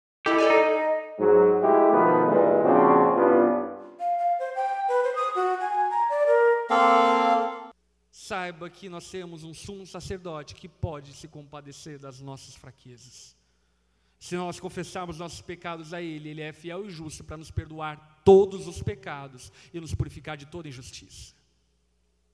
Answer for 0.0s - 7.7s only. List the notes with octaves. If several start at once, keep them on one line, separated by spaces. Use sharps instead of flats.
E4 G4 A4 D#5
A4 D5 G#5
D#4
D#5
G#2 F#3
G#3 A3 E4 F#4 G4
B2 D#3 F3 A3 B3 B4
G2 A#2 E3 G#3
A#2 C#3 F3 C4 D4 F#4
C2 G2 B3 C#4 F4
F5
F5
C5
G5
B4
C5
D#6
F#4
G#5
A#5
D5
A#4
A#3 C4 A4 F5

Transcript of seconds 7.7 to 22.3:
saiba que nós temos um sumo sacerdote que pode se compadecer das nossas fraquezas. Se nós confessarmos nossos pecados a Ele, Ele é fiel e justo para nos perdoar todos os pecados e nos purificar de toda injustiça.